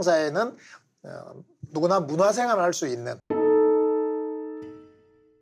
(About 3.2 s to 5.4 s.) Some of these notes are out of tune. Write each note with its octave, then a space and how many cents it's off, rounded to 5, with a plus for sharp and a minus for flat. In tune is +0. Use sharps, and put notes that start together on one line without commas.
D#4 +0 A4 -5